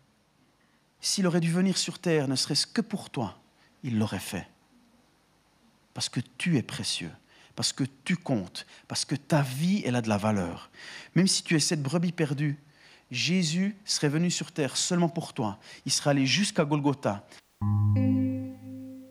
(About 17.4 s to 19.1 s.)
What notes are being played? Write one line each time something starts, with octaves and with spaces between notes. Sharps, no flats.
G#2
C4